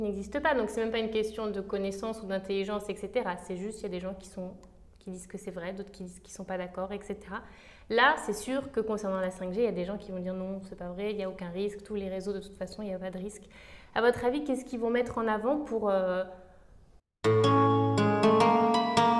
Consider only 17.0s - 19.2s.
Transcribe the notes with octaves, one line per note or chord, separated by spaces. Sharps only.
A2
C#4
G#3
A3
A#3
B5
A#3